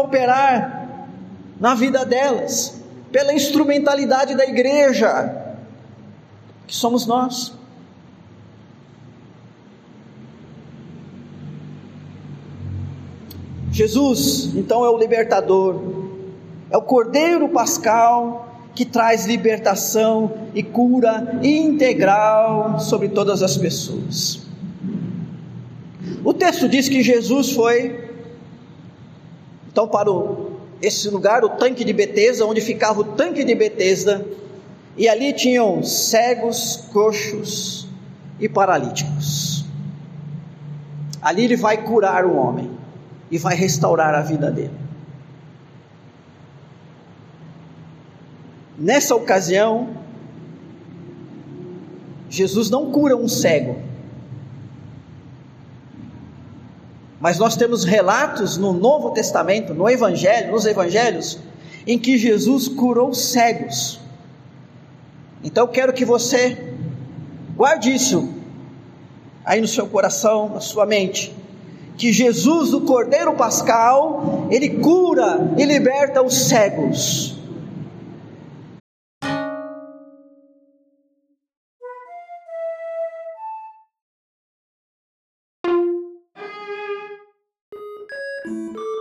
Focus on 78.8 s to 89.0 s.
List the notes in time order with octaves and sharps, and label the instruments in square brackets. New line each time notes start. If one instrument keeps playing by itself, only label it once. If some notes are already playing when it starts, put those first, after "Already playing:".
[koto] C#4 D4 D#5
[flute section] B4
F5
E5
A5
[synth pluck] F4
[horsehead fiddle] G#4
[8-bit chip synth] G#4
C#5 G#6
A3 E4
A4 D6